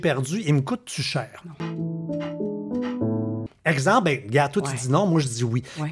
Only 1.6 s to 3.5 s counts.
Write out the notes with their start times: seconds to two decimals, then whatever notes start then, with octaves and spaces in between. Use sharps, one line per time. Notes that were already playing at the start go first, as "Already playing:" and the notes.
Already playing: E3 A3
1.78 E3
2.09 D4
2.40 G#3
2.71 B3
3.01 A2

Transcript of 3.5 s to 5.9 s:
Exemple, ben, regarde, toi, Ouais. tu dis non, moi, je dis oui. Ouais.